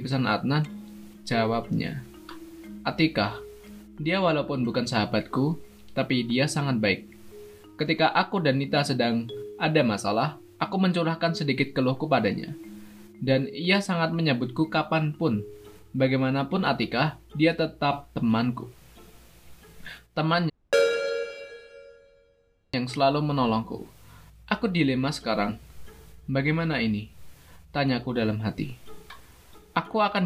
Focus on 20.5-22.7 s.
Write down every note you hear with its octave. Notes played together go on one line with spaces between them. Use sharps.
A#4 C#5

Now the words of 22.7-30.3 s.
yang selalu menolongku. Aku dilema sekarang. Bagaimana ini? Tanyaku dalam hati. Aku akan